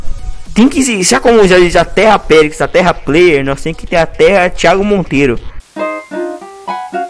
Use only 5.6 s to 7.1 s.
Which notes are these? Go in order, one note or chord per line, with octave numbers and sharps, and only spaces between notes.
D#4 G#4 C5 D#5
D4 D#4 F4
G4
F#5 G#5 B5
C#4 F#4 F5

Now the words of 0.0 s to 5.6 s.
Tem que se. Já como já diz a Terra Pérez, a Terra Player, nós temos que ter a Terra Thiago Monteiro.